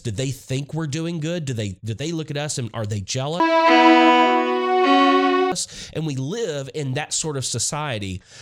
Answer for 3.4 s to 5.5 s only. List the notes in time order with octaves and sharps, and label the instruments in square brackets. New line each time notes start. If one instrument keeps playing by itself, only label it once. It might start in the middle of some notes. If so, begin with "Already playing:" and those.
Already playing: [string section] E4
[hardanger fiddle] B3
[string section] F#4
[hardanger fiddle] C#4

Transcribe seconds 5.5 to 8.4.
Us. And we live in that sort of society